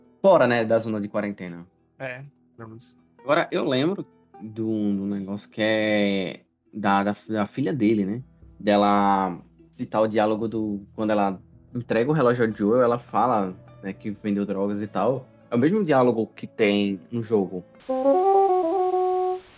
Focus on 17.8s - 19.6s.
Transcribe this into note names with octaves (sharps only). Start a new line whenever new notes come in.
C4
C#4
F#4
G4
G4
F#4
E4
G4
F#4
F#4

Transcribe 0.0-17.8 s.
fora, né, da zona de quarentena. É, Agora, eu lembro do, do negócio que é da, da, da, filha dele, né? Dela citar o diálogo do. Quando ela entrega o relógio ao Joel, ela fala né, que vendeu drogas e tal. É o mesmo diálogo que tem no jogo.